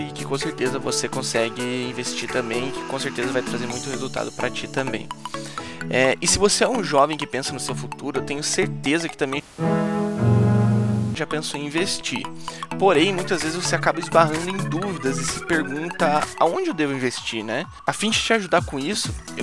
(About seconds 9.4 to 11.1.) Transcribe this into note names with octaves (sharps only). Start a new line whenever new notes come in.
E3 G#3
F#1 A#2 G#3